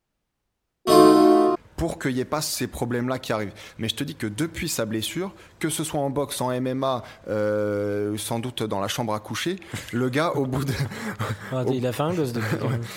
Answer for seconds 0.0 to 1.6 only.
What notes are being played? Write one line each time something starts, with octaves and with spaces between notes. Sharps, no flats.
A3 D#4 F4 F#4